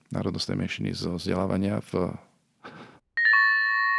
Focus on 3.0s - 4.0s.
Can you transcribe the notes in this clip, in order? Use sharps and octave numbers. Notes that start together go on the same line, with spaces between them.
A#6
A6
C#6